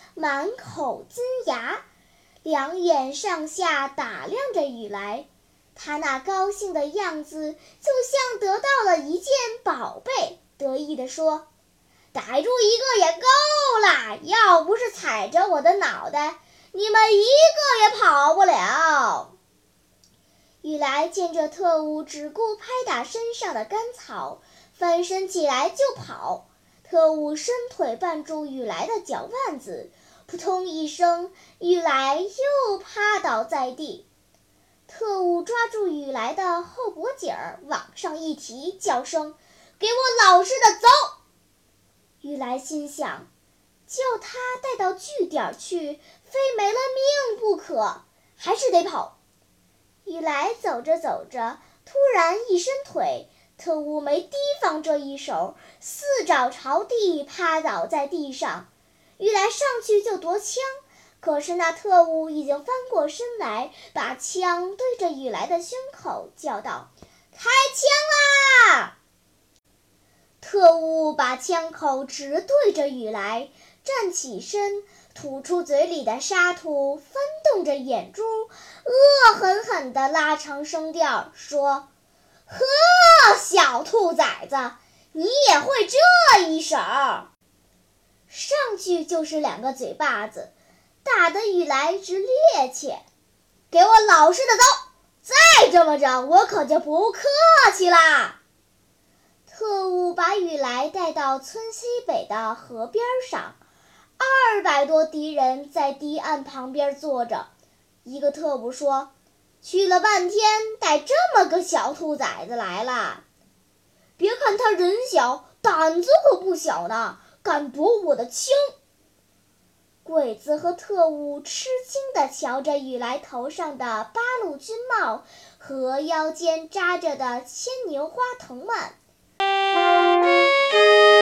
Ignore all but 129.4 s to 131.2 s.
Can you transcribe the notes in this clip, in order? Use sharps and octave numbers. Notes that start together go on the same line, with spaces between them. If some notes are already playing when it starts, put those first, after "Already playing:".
Already playing: G4
F4
C#5
G#4 D#5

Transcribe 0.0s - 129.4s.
满口金牙，两眼上下打量着雨来。他那高兴的样子，就像得到了一件宝贝，得意地说：“逮住一个也够了，要不是踩着我的脑袋，你们一个也跑不了。”雨来见这特务只顾拍打身上的干草。翻身起来就跑，特务伸腿绊住雨来的脚腕子，扑通一声，雨来又趴倒在地。特务抓住雨来的后脖颈儿往上一提，叫声：“给我老实的走！”雨来心想：叫他带到据点去，非没了命不可，还是得跑。雨来走着走着，突然一伸腿。特务没提防这一手，四爪朝地趴倒在地上。雨来上去就夺枪，可是那特务已经翻过身来，把枪对着雨来的胸口，叫道：“开枪啦！”特务把枪口直对着雨来，站起身，吐出嘴里的沙土，翻动着眼珠，恶狠狠地拉长声调说。呵，小兔崽子，你也会这一手？上去就是两个嘴巴子，打得雨来直趔趄。给我老实的走，再这么着，我可就不客气啦！特务把雨来带到村西北的河边上，二百多敌人在堤岸旁边坐着。一个特务说：“去了半天，带这么个小兔崽子来了。别看他人小，胆子可不小呢，敢夺我的枪。”鬼子和特务吃惊地瞧着雨来头上的八路军帽和腰间扎着的牵牛花藤蔓。